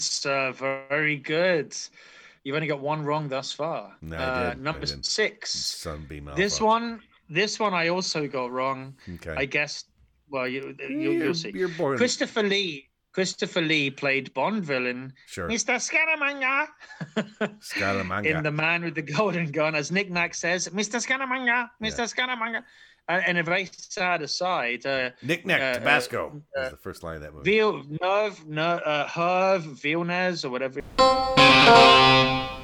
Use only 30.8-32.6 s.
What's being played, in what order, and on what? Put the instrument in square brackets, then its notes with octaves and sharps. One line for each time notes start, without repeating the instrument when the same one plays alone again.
[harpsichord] C4
[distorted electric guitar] C#3 [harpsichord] C4
[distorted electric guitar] C3
C#3
[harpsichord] A#3
[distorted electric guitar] C3 [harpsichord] C4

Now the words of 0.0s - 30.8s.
sir. Very good. You've only got one wrong thus far. No, Uh, number six. Sunbeam Alpha. This one, this one, I also got wrong. Okay. I guess. Well, you, you, you'll see. You're born. Christopher Lee. Christopher Lee played Bond villain sure. Mr. Scaramanga Scaramanga. in The Man with the Golden Gun, as Nick Nack says, Mr. Scaramanga, Mr. Scaramanga. And, and a very sad aside, uh, Nick Nack uh, Tabasco uh, is the first line of that movie. Vil, Nerv, Ner, uh, Herve Villeneuve, or whatever